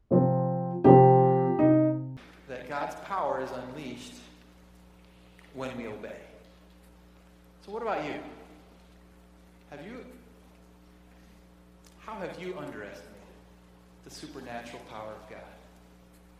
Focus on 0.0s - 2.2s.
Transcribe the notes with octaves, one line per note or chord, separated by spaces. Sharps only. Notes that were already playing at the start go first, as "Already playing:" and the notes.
C3 F3 C4
C3 F3 C4 G4
C3 D#4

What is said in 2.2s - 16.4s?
that God's power is unleashed when we obey. So, what about you? Have you how have you underestimated the supernatural power of God?